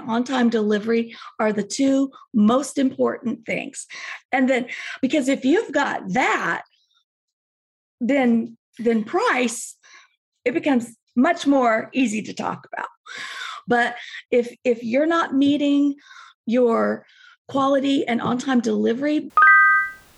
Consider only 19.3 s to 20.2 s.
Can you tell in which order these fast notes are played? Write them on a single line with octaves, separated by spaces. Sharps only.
D#6 G6 B6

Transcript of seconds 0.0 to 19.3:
on time delivery are the two most important things. And then, because if you've got that, then then price it becomes much more easy to talk about but if if you're not meeting your quality and on time delivery